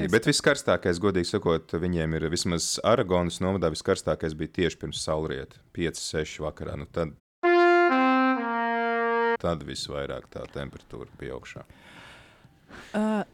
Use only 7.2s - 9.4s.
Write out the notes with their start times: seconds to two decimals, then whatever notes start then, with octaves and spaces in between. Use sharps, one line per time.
7.44 F4
7.90 C4
8.38 A#3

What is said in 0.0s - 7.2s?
Ies... bet viskarstākais, godīgi sakot, viņiem ir vismaz Aragonas nomadā viskarstākais bija tieši pirms saulrieta, 5-6 vakarā, nu tad,